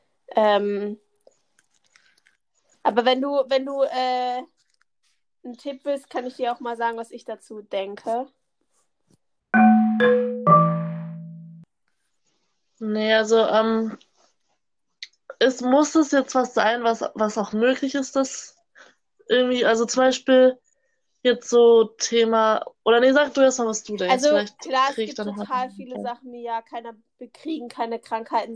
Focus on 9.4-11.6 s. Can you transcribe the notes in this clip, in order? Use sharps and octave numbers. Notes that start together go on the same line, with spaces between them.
A3
B4
E3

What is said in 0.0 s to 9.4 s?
Ähm, aber wenn du, wenn du äh, einen Tipp willst, kann ich dir auch mal sagen, was ich dazu denke.